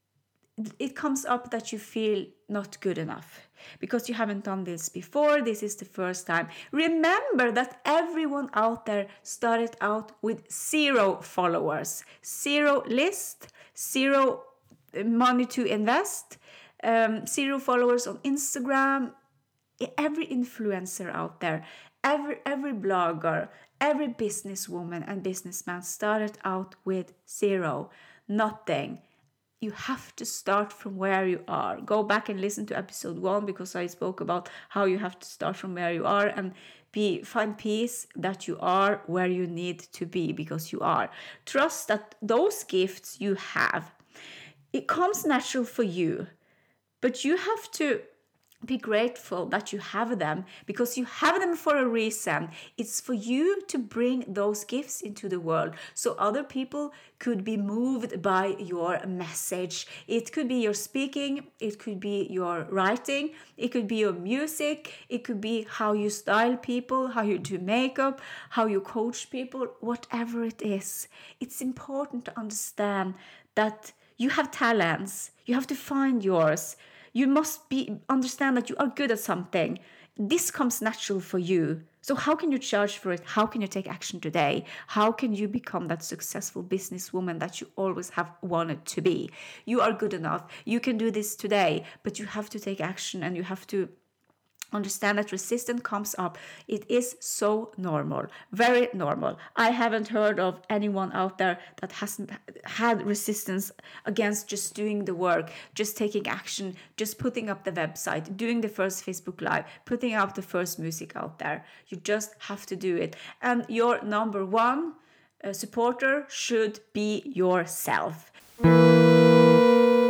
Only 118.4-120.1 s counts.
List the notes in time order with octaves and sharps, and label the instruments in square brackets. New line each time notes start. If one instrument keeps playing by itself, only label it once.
[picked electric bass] E3 [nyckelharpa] A#3 B4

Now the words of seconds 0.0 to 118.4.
it comes up that you feel not good enough because you haven't done this before. This is the first time. Remember that everyone out there started out with zero followers, zero list, zero money to invest, um, zero followers on Instagram. Every influencer out there, every every blogger, every businesswoman and businessman started out with zero, nothing you have to start from where you are. Go back and listen to episode one because I spoke about how you have to start from where you are and be find peace that you are where you need to be because you are. Trust that those gifts you have, it comes natural for you, but you have to be grateful that you have them because you have them for a reason. It's for you to bring those gifts into the world so other people could be moved by your message. It could be your speaking, it could be your writing, it could be your music, it could be how you style people, how you do makeup, how you coach people, whatever it is. It's important to understand that you have talents, you have to find yours you must be understand that you are good at something. This comes natural for you. So how can you charge for it? How can you take action today? How can you become that successful businesswoman that you always have wanted to be? You are good enough. You can do this today but you have to take action and you have to understand that resistance comes up. It is so normal very normal. I haven't heard of anyone out there that hasn't had resistance against just doing the work just taking action just putting up the website doing the first facebook live putting up the first music out there. You just have to do it. And your number one a supporter should be yourself.